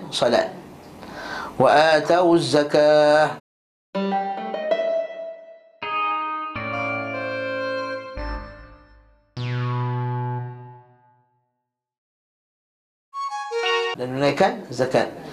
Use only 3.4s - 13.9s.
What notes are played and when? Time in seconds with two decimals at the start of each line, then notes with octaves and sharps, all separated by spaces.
3.95 G3
4.11 G4
4.37 A3
4.54 D#5
4.71 E5
5.83 D#4 G#4 D#5
6.56 A2 C#4 D5
6.72 F5
7.13 C5
8.16 G#1 D4
9.37 B2
13.14 C#6
13.30 G#5
13.51 A#4
13.63 F#4 A#5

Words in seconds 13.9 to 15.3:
Dan menunaikan zakat.